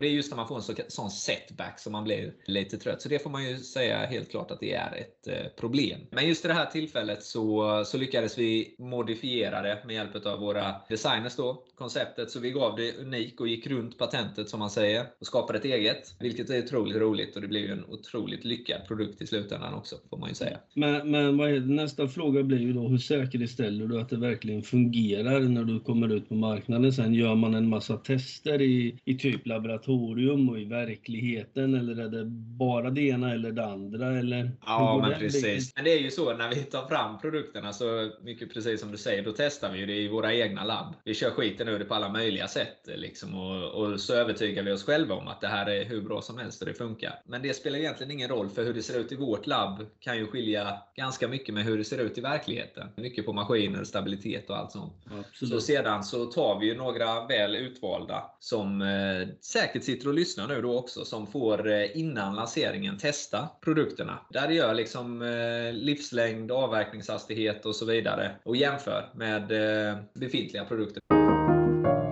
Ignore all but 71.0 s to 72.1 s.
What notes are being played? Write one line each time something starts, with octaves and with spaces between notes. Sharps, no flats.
D#2 D#4 G#4
D#2 D#4
D#3 F4
D#3
A#1 C#5 F5